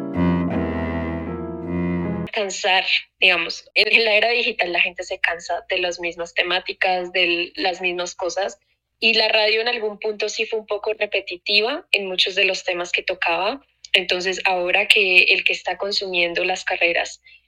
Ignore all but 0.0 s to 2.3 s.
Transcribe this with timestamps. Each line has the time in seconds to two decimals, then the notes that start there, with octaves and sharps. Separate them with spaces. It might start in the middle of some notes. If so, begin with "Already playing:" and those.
Already playing: C#3 G3 A#3 C#4 E4
0.14 F2
0.51 E2 E3 G#3 C4 G4 A#4
1.26 F3 A#3 E4
1.64 F2
2.02 C3 E3 G#3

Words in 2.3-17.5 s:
cansar, digamos, en la era digital la gente se cansa de las mismas temáticas, de las mismas cosas, y la radio en algún punto sí fue un poco repetitiva en muchos de los temas que tocaba, entonces, ahora que el que está consumiendo las carreras